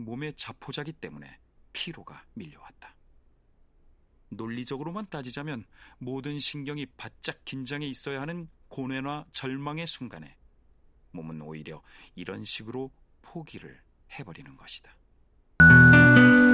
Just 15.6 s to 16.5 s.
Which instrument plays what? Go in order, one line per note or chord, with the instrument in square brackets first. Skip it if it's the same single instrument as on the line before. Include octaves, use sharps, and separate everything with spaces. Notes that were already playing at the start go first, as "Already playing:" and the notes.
Already playing: [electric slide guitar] E2 [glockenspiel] F#6
[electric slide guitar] B2
D4
B3